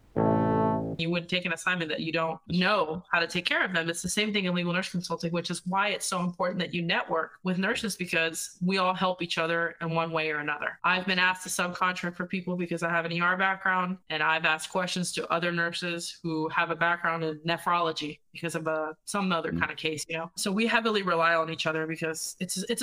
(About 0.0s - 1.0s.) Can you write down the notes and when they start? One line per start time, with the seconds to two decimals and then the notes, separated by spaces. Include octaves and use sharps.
0.17 A1 C3 A3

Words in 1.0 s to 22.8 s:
You wouldn't take an assignment that you don't know how to take care of them. It's the same thing in legal nurse consulting which is why it's so important that you network with nurses because we all help each other in one way or another. I've been asked to subcontract for people because i have an er background and i've asked questions to other nurses who have a background in nephrology because of a some other Mm. kind of case you know so we heavily rely on each other because it's it's